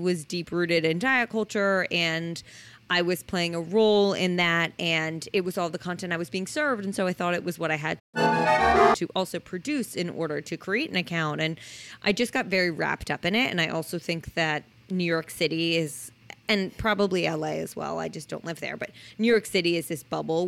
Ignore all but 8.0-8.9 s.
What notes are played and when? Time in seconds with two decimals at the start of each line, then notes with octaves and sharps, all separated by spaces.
8.16 C#3 E3 A#3 A5 F#6
8.32 B2 E3 G#5
8.45 D#5 F#5 A5
8.59 D2 A#3 F#4 G5
8.74 A3 A#3 F4 G4 G#4